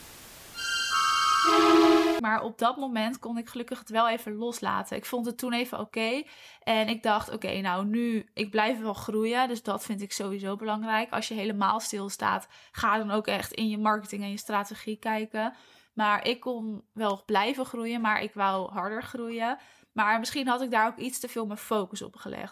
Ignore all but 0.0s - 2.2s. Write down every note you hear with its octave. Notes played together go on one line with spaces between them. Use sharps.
F6 G6
C#6 D#6 E6
E4 F4 G#4